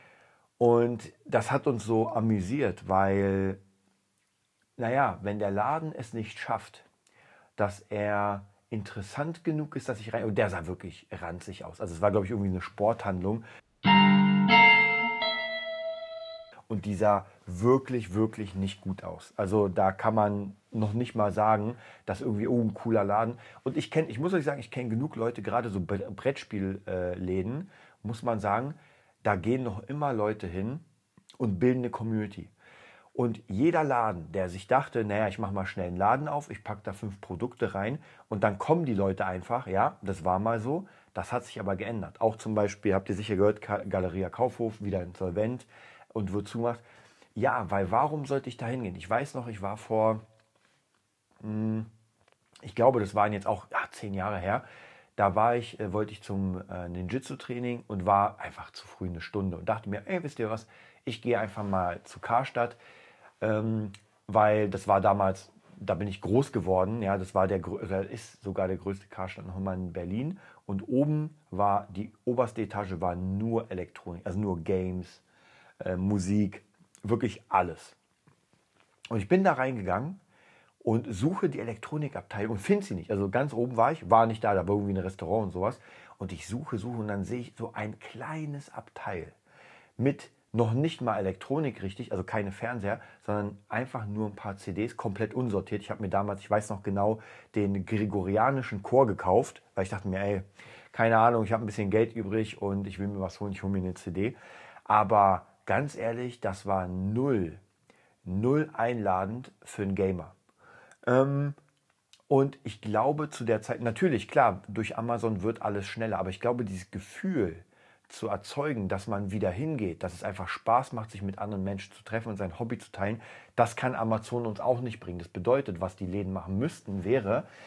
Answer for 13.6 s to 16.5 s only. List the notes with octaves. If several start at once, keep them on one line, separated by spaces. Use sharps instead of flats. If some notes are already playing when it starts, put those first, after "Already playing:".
D3 G3 F5 A5 A#5
A#3 A4 F5 A#5
E5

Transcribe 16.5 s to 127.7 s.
und die sah wirklich, wirklich nicht gut aus. Also da kann man noch nicht mal sagen, dass irgendwie, oh, ein cooler Laden. Und ich kenne, ich muss euch sagen, ich kenne genug Leute, gerade so Brettspielläden, muss man sagen, da gehen noch immer Leute hin und bilden eine Community. Und jeder Laden, der sich dachte, naja, ich mache mal schnell einen Laden auf, ich packe da fünf Produkte rein und dann kommen die Leute einfach, ja, das war mal so, das hat sich aber geändert. Auch zum Beispiel, habt ihr sicher gehört, Galeria Kaufhof, wieder insolvent und wird zumacht. Ja, weil warum sollte ich da hingehen? Ich weiß noch, ich war vor, hm, ich glaube, das waren jetzt auch ja, zehn Jahre her, da war ich, äh, wollte ich zum äh, Ninjitsu-Training und war einfach zu früh eine Stunde und dachte mir, ey, wisst ihr was, ich gehe einfach mal zu Karstadt, ähm, weil das war damals, da bin ich groß geworden, ja, das war der, ist sogar der größte Karstadt nochmal in Berlin und oben war, die oberste Etage war nur Elektronik, also nur Games, äh, Musik, wirklich alles. Und ich bin da reingegangen und suche die Elektronikabteilung und finde sie nicht. Also ganz oben war ich, war nicht da, da war irgendwie ein Restaurant und sowas. Und ich suche, suche und dann sehe ich so ein kleines Abteil mit noch nicht mal Elektronik richtig, also keine Fernseher, sondern einfach nur ein paar CDs, komplett unsortiert. Ich habe mir damals, ich weiß noch genau, den gregorianischen Chor gekauft, weil ich dachte mir, ey, keine Ahnung, ich habe ein bisschen Geld übrig und ich will mir was holen, ich hole mir eine CD. Aber ganz ehrlich, das war null, null einladend für einen Gamer. Ähm, und ich glaube zu der Zeit, natürlich, klar, durch Amazon wird alles schneller, aber ich glaube, dieses Gefühl, zu erzeugen, dass man wieder hingeht, dass es einfach Spaß macht, sich mit anderen Menschen zu treffen und sein Hobby zu teilen, das kann Amazon uns auch nicht bringen. Das bedeutet, was die Läden machen müssten, wäre